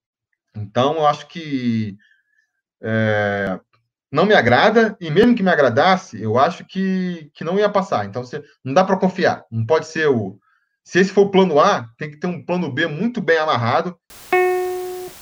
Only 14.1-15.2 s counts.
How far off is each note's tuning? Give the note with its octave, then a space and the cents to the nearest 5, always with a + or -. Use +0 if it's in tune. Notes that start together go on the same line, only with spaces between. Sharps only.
F#4 -25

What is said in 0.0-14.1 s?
Então, eu acho que é, não me agrada, e mesmo que me agradasse, eu acho que, que não ia passar. Então, você, não dá para confiar. Não pode ser o. Se esse for o plano A, tem que ter um plano B muito bem amarrado,